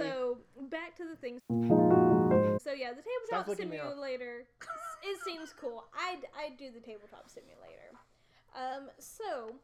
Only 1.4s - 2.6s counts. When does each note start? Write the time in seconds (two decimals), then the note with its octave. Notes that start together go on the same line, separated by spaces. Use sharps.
1.50 A#2
1.69 F3 G#3 D#4
1.78 F4
1.90 A#2 F#4
2.11 F3 G#3 D#4
2.31 G#2 C5